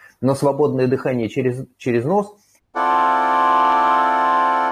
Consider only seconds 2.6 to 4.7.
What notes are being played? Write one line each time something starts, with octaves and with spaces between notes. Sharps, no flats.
C4 E4 F4 A4 D5 F#5